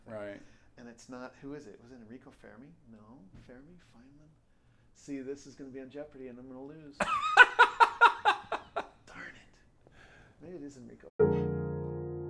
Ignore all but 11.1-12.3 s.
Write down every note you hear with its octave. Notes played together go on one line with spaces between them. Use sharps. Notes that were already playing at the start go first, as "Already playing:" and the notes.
F2 D3 F3 G#3 G#4 A#4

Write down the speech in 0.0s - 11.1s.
thing. Right. And it's not who is it? Was it Enrico Fermi? No, Fermi, Feynman. See, this is going to be on Jeopardy, and I'm going to lose. Darn it. Maybe it is Enrico.